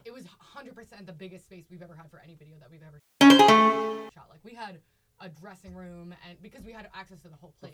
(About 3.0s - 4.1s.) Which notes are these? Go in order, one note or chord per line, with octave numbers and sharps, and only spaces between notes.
C#4
C5
G#4
A3